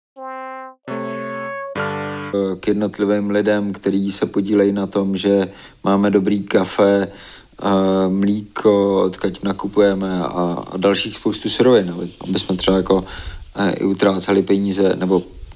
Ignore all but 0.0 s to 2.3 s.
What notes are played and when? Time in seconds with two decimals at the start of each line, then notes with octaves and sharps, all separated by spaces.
0.17 C4
0.88 C3 A3 C#5
1.75 G2 D3 D4 F6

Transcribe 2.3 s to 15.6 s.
k jednotlivým lidem, kteří se podílejí na tom, že máme dobrý kafe, a mlíko, odkud nakupujeme a, a dalších spoustu surovin, aby, aby jsme třeba jako e, i utráceli peníze nebo